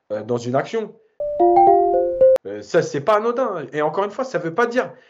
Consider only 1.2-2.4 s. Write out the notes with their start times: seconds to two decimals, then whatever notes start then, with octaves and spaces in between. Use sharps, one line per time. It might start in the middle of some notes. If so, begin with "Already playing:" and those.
Already playing: D5
1.40 F4 F5
1.56 G5
1.67 G4 F5
1.94 C5
2.21 C5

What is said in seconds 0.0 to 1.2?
dans une action.